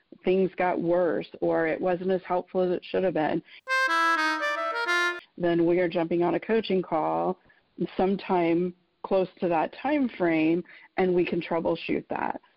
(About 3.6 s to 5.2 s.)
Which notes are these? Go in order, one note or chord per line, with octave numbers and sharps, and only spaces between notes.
C5
E4
D#4
D5
E5
A#4
F4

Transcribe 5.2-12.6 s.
then we are jumping on a coaching call sometime close to that time frame and we can troubleshoot that.